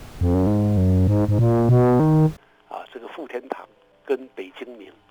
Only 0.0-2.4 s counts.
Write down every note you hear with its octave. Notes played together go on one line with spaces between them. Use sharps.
F2
F#2
G#2
F#2
G#2
G#2
A#2
B2
D#3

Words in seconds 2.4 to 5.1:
啊这个《富天堂》跟《北京名》